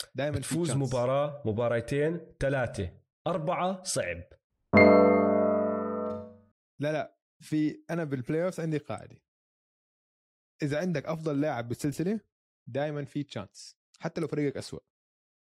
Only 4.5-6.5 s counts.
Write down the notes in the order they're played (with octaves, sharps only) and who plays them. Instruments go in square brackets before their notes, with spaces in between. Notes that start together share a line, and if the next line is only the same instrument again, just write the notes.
[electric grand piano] G2 A3 B4 D#5 C7